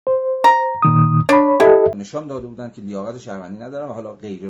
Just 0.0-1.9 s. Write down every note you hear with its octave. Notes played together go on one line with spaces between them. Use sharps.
C5
A#5
A#2 D#3 D#6
D4 C#5 B5
E4 G4 A4 D#5